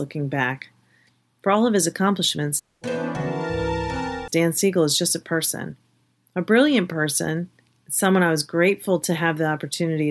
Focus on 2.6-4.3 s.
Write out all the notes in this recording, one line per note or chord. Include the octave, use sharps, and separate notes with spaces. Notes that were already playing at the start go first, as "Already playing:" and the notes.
E3 B3 C#4 D4 B4 C5
D3 F3 C#4 F#4 A#4 A5
C#2 G#2
D1 E3 C4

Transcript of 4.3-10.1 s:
Dan Siegel is just a person. A brilliant person, someone I was grateful to have the opportunity